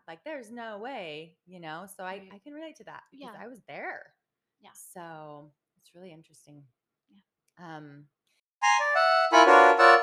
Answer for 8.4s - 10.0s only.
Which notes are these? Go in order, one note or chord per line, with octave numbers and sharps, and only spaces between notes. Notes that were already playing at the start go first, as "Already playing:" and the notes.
G#5 A#5 C6
D5
E5 F#5
E4 F4 A#4 G#5 B5 C#6
D4 F4 F#4 A#4 B4 C#5
F4 A#4 C#5 D5 F#5 E6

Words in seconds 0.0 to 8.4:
Like, there's no way, you know? So I, I can relate to that because Yeah. I was there. Yeah. So it's really interesting. Yeah. Um,